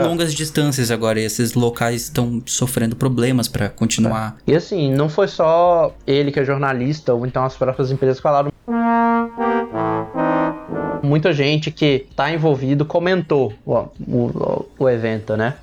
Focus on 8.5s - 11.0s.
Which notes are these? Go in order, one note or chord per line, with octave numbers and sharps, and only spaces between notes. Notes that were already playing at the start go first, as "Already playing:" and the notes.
A#3
A#3 B3 G4
A2 E3
E3 C4 D4 D#4
G#1 E2 D4 A4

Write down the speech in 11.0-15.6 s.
muita gente que tá envolvido comentou o, o, o evento, né?